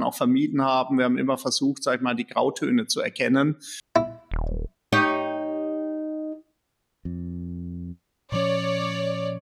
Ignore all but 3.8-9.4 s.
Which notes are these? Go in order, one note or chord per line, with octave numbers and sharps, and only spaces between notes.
E4
D#1
D#4 G4 C#5
F2
A#2 F3 C#4 C#5 D5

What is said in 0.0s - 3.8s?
auch vermieden haben. Wir haben immer versucht, sag ich mal, die Grautöne zu erkennen